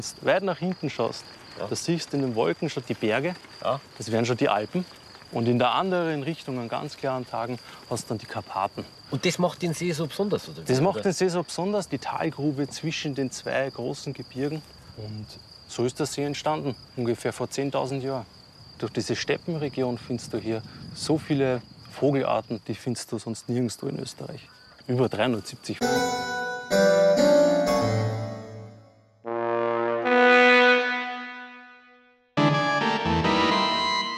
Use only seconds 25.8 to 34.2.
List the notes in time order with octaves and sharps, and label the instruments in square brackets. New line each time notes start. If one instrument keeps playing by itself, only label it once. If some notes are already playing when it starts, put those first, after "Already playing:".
[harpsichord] C3 B3 A4 B4
B4 F#5
F3 G3 G4 B4 D6
F3 A3 C#4 D4
C2 G#4 A5 C#6 D#6
A2
[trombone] A#2
B3
[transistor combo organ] D3 E3 G#3 D4
D5 G#5
A3 A#3 G4
E2 A3
G3 A#3 D#4 E4 B4
B5 C6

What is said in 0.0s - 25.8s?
du weit nach hinten schaust, da siehst du in den Wolken schon die Berge. Ja. Das wären schon die Alpen. Und in der anderen Richtung, an ganz klaren Tagen, hast du dann die Karpaten. Und das macht den See so besonders, oder? Das macht den See so besonders, die Talgrube zwischen den zwei großen Gebirgen. Und so ist der See entstanden, ungefähr vor 10.000 Jahren. Durch diese Steppenregion findest du hier so viele Vogelarten, die findest du sonst nirgendwo in Österreich. Über 370